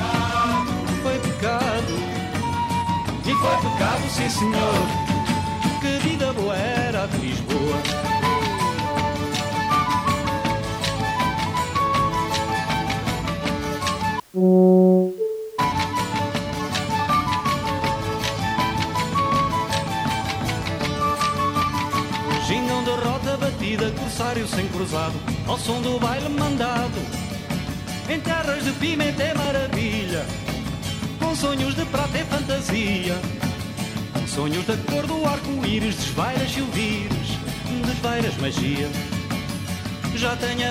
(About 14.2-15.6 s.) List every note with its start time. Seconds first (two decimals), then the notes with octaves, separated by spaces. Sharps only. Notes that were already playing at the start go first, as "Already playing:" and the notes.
14.36 F#3
15.19 A4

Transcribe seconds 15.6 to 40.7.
a de Lisboa batida, corsário sem cruzado, ao som do baile mandado. Em terras de pimenta é maravilha, com sonhos de prata e fantasia. Com sonhos da cor do arco-íris, desvairas silvires, desvairas magia. Já tenho